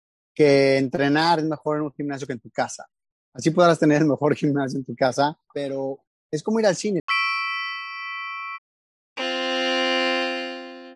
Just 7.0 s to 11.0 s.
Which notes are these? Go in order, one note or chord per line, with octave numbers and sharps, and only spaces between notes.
C#6 E6 B6 D7
C4 F4